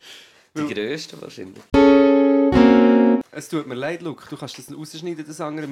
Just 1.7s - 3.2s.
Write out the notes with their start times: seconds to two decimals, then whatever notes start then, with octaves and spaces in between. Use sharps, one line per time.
1.74 C#4 G#4 A4
2.52 A#3 C4 C#4 F#4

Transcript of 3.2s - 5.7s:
Es tut mir leid, Luke, du kannst das rausschneiden, das andere.